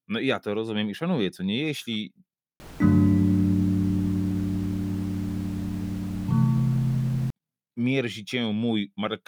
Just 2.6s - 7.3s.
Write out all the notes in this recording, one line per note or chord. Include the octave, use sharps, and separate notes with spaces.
G2 D3 F#3 A3 D4
C3 E3 A3